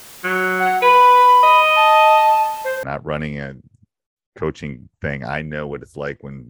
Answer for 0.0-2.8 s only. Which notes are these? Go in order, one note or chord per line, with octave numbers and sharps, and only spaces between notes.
F#3
F#5
B4 B5
D#5
A5
C5